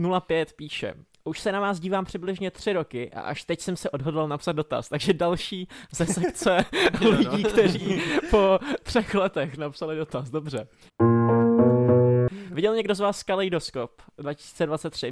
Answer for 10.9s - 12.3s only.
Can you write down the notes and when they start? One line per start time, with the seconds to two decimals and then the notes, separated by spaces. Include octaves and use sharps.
11.00 A#2
11.29 A#3
11.58 B2
11.88 B2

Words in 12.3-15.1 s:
Viděl někdo z vás Kaleidoskop 2023?